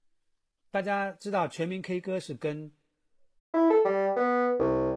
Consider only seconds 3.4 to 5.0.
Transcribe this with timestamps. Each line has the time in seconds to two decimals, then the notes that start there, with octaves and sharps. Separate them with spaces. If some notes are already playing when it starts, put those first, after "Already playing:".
3.54 E4
3.70 A4
3.85 G3
4.17 B3
4.60 C2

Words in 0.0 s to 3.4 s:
大家知道全民 K 歌是跟